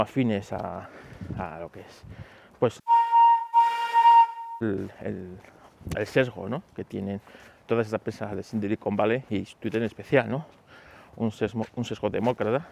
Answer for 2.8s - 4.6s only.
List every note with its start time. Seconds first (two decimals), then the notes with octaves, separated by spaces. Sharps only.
2.88 A#5
3.55 A#5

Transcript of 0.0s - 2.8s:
afines a, lo que es pues